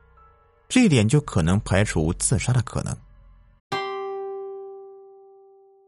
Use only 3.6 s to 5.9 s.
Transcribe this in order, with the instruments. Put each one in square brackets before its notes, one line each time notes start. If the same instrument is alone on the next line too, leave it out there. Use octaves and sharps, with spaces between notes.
[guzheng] G4 C6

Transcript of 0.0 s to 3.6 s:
这一点就可能排除自杀的可能。